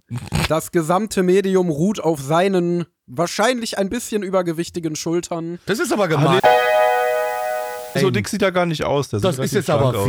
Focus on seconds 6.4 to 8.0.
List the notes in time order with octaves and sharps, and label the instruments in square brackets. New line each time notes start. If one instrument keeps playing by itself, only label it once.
[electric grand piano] B4 D#5 F#5 G#5